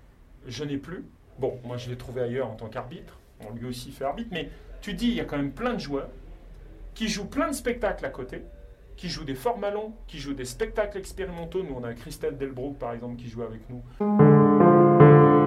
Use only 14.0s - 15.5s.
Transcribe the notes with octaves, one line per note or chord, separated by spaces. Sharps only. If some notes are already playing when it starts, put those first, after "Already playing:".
Already playing: G#3
D3
F3
D3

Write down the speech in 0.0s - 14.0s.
je n'ai plus. Bon, moi je l'ai trouvé ailleurs en tant qu'arbitre, on lui aussi fait arbitre, mais tu dis il y a quand même plein de joueurs qui jouent plein de spectacles à côté, qui jouent des formats longs, qui jouent des spectacles expérimentaux. Nous, on a Christelle Delbrook, par exemple, qui joue avec nous.